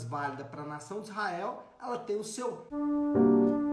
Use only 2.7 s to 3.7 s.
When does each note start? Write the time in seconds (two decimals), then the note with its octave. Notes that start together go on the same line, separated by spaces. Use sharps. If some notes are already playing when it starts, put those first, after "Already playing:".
Already playing: D4
3.14 C3 G3 A#3 F#4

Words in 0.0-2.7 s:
válida para a nação de Israel, ela tem o seu